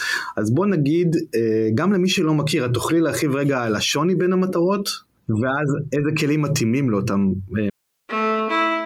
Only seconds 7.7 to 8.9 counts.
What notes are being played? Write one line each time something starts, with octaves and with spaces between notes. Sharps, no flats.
A3
E4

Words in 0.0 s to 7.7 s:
אז בוא נגיד, אה, גם למי שלא מכיר, את תוכלי להרחיב רגע על השוני בין המטרות? ואז איזה כלים מתאימים לאותן אה,